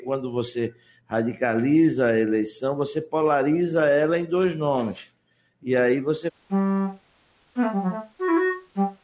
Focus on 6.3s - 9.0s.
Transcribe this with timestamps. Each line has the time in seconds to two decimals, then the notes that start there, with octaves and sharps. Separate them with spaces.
6.50 G3
7.56 B3
7.63 A3
7.72 G3
7.82 F#3
7.91 A3
8.20 F#4
8.28 E4
8.37 F#4
8.76 G3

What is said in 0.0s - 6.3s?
quando você radicaliza a eleição, você polariza ela em dois nomes. E aí você